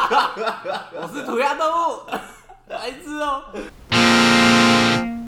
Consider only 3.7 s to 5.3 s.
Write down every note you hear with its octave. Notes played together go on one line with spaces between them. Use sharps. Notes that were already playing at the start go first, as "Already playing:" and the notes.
A#2 D3 F3 G#3 A#3 C4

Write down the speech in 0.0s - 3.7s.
我是涂鸦动物，白痴哦！